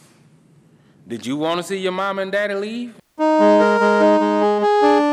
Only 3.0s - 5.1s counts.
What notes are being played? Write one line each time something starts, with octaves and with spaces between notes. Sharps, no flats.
D#4
G#3
A#4
G#3
D#4
G#3
G#4
G#4
D4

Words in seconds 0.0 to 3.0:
Did you want to see your mom and daddy leave